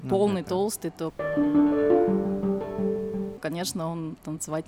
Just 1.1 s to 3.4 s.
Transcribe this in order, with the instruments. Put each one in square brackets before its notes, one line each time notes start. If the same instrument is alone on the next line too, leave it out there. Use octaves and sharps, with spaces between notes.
[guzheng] D#3 [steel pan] D5
[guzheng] F3 [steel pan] D4
[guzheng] D#3
[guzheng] D3 [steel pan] D4
[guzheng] A2
[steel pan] D5
[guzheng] G2
[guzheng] G2 [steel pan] F4
[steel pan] G3
G3
G3
[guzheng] A2 [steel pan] A4
[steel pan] G3
G3
G3